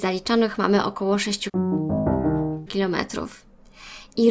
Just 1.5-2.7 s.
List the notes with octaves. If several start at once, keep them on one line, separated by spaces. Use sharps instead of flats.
F#3
D#3
G#1
C2
D#3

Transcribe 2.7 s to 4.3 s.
kilometrów. I